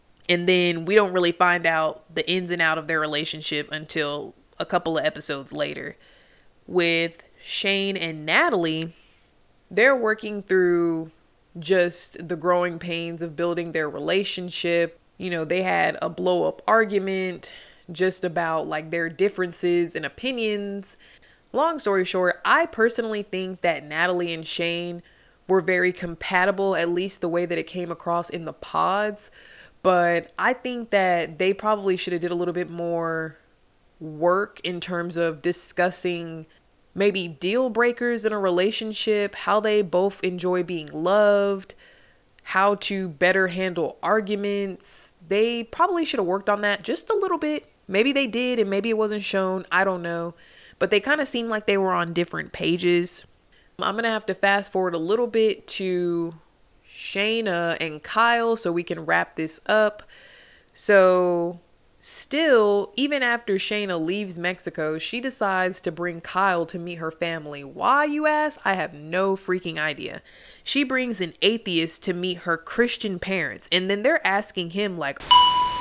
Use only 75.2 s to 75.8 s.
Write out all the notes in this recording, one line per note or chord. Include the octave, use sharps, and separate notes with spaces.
B5